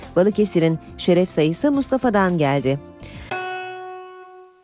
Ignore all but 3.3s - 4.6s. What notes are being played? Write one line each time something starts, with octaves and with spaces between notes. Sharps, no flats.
F#4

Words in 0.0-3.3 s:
Balıkesir'in şeref sayısı Mustafa'dan geldi.